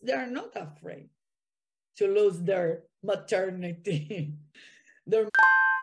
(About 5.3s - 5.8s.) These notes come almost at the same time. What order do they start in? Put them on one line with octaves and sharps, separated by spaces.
G6 A5 C6